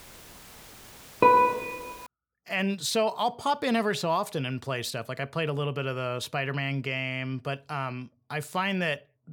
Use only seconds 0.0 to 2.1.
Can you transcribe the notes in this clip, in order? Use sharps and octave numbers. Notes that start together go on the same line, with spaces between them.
B4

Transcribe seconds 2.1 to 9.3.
and so I'll pop in ever so often and play stuff. Like I played a little bit of the Spider-Man game, but um, I find that